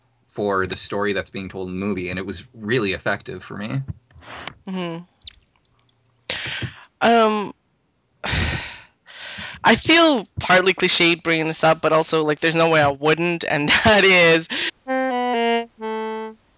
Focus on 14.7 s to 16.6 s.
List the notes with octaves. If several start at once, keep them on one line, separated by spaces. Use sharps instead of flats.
C4
B3
A#3
A3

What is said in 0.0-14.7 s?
for the story that's being told in the movie, and it was really effective for me. hmm Um, I feel partly cliched bringing this up, but also like there's no way I wouldn't, and that is